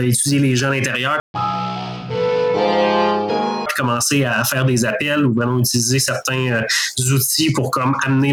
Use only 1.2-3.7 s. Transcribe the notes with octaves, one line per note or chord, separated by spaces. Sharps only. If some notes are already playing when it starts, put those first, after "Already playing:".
B1 G#5 D#6 E6
F#5
B2 F3 A4 B4
G#2 F3 G4
B2 D#3 G#3 A#3 A#4 G#5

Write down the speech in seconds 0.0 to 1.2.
étudier les gens à l'intérieur,